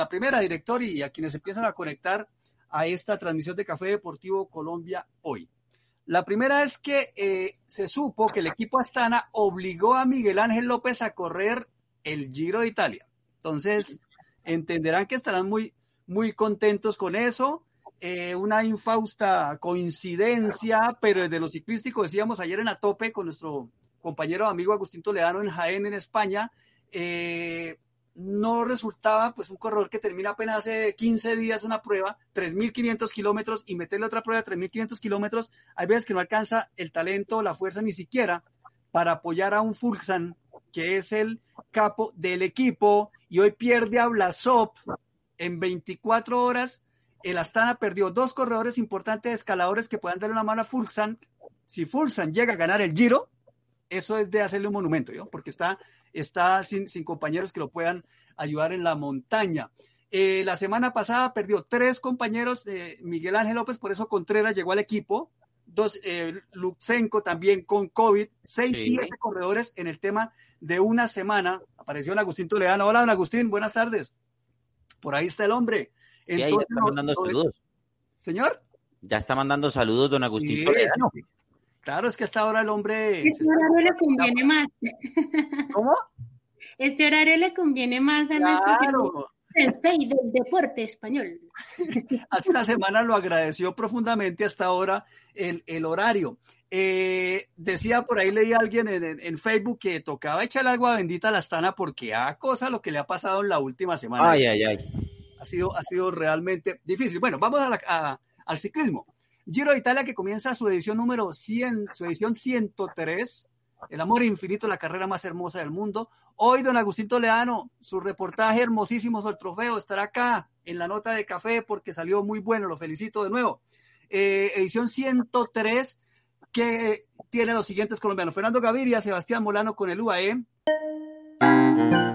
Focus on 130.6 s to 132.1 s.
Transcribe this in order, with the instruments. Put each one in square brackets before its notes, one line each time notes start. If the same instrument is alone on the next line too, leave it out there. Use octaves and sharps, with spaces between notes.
[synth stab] D#4
[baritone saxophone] C3 [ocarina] D#4 [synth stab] F5 G#5 B5
[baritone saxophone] A#2
[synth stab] F3 G5 F#6